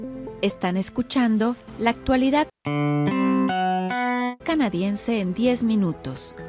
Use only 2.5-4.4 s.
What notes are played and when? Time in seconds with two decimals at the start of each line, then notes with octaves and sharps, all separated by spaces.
2.66 D3
3.07 G3 C4
3.49 F#3 F#5
3.90 B3 F#5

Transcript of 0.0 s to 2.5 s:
Están escuchando La actualidad